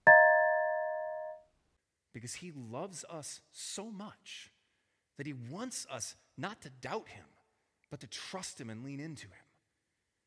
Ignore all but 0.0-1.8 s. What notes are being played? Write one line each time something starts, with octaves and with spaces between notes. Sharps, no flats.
D#5 F5 A#5 C6 G#6 A6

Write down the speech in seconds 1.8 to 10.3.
because he loves us so much that he wants us not to doubt him, but to trust him and lean into him.